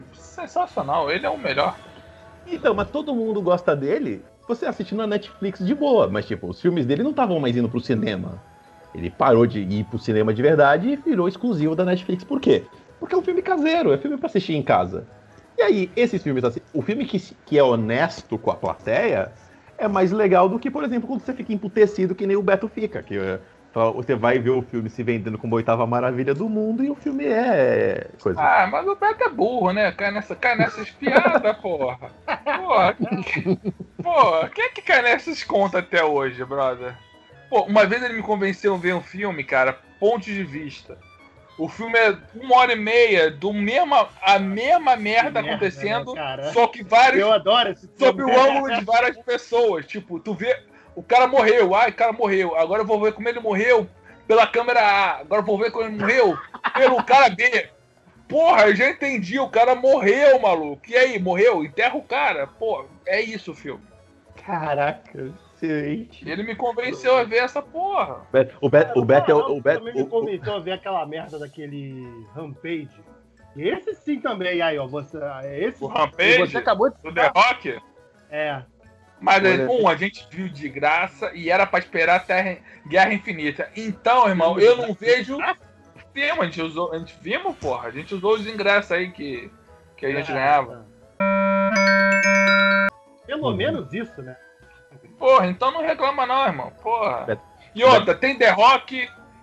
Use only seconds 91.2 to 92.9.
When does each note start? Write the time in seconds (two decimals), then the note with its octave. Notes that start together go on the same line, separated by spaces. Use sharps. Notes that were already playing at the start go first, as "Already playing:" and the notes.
Already playing: G3 A#6 D7
91.71 A3
91.75 G3 A6 C#7
91.87 G6 A#6
91.99 G6
92.12 C#7 E7
92.23 G3 A#6 D7
92.35 A6 C#7
92.47 F6 A6
92.59 F6
92.71 G6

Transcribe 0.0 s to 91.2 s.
sensacional, ele é o melhor. Então, mas todo mundo gosta dele você assistindo na Netflix de boa, mas tipo, os filmes dele não estavam mais indo pro cinema. Ele parou de ir pro cinema de verdade e virou exclusivo da Netflix. Por quê? Porque é um filme caseiro, é filme para assistir em casa. E aí, esses filmes assim, o filme que, que é honesto com a plateia é mais legal do que, por exemplo, quando você fica emputecido que nem o Beto fica, que então, você vai ver o filme se vendendo como a oitava maravilha do mundo e o filme é coisa. Ah, mas o Beto é burro, né? Cai nessa, cai nessas piadas, porra. Porra. Porra, quem é que cai nessas contas até hoje, brother? Pô, uma vez ele me convenceu a ver um filme, cara, Pontos de Vista. O filme é uma hora e meia do mesma, a mesma merda, merda acontecendo, né, só que vários. Eu adoro esse filme. Sob o ângulo de várias pessoas. Tipo, tu vê o cara morreu, ai, o cara morreu. Agora eu vou ver como ele morreu pela câmera A. Agora eu vou ver como ele morreu pelo cara B. Porra, eu já entendi, o cara morreu, maluco. E aí, morreu? Enterra o cara. Pô, é isso o filme. Caraca, excelente. Ele me convenceu a ver essa porra. O Beto, o Beto, o Beto, também me convenceu a ver aquela merda daquele Rampage. Esse sim também, aí, ó. Você, esse, o Rampage? Você acabou de. O The Rock? É. Mas, um, a gente viu de graça e era para esperar até Guerra Infinita. Então, irmão, eu não vejo filme. A gente usou, a gente vimos, porra. A gente usou os ingressos aí que, que a gente é, ganhava.